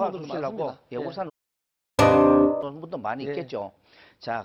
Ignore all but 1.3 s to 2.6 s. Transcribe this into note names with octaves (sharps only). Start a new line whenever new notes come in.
D#2 C3 D4 B4 D5 D#5